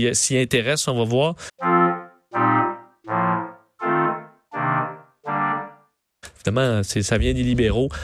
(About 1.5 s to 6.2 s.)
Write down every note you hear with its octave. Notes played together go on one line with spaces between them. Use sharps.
F3 C4 F4 A4
A#2 G3 C4 D#4 G4
A2 F3 A#3
D#3 A3 C4 F4 A4
C3 D#3 A#3 D4
D3 G3 A#3 D4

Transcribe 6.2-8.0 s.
Évidemment, ça vient des libéraux.